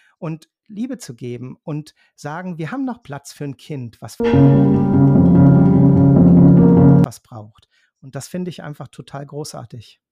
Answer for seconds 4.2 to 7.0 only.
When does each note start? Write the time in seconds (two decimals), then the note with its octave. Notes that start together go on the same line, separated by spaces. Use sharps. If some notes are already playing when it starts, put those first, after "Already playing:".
Already playing: A#3
4.33 C#3
4.53 G3
4.74 G3
4.93 C#3
5.15 F2
5.35 C#3
5.55 G3
5.76 C#3
5.96 C#3
6.16 F2
6.37 C#3
6.57 A#3
6.77 C#3